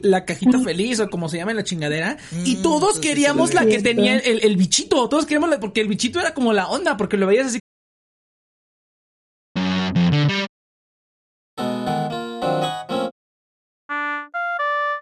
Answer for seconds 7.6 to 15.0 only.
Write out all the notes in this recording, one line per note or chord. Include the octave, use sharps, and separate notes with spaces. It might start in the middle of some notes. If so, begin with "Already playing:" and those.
F#2
F2
D3
G3
B2 G#3 B3 D#4 A4
D#3 E3 G#3 B3 A4
A#3 F4
D#3 F3 F#3 C4 D4
D#5 F#5 G#5 B5 C#6 D#6
F3 A3 A#3 C4 C#4
D4
F5
D5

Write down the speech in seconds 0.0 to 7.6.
la cajita feliz o como se llama la chingadera, y todos sí, sí, queríamos la que tenía el, el bichito, todos queríamos la, porque el bichito era como la onda, porque lo veías así